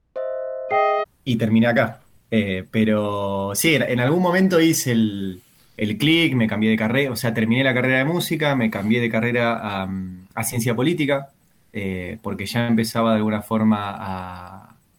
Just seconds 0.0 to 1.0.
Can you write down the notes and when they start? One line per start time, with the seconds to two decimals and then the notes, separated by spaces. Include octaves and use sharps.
0.16 C5 D#5 E5
0.71 G#4 D#5 E5 G5 C7